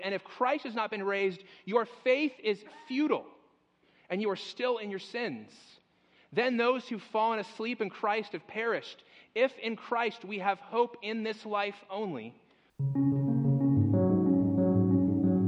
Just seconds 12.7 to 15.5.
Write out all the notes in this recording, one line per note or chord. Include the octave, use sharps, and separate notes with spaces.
C#3
C#4
C#3
A#3
C#3
C#4
G#2
F#3
G#2
C#4
G#2
F#3
G#2
C#4
G#2
F#3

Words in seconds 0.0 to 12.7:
And if Christ has not been raised, your faith is futile, and you are still in your sins. Then those who've fallen asleep in Christ have perished. If in Christ we have hope in this life only,